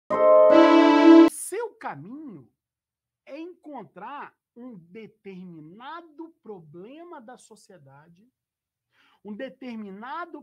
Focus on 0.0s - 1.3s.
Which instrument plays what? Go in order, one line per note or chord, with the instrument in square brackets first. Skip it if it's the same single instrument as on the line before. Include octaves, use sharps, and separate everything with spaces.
[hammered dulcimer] A4 C5 D#5
[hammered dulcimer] D4 A4 [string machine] E4